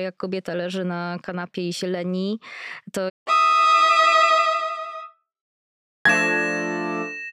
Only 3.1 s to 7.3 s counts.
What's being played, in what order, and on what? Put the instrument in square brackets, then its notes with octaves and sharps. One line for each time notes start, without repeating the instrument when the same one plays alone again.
[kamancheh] E5 D#6
[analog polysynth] F3 A3 D4 [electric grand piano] G#6 [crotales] A#6 E7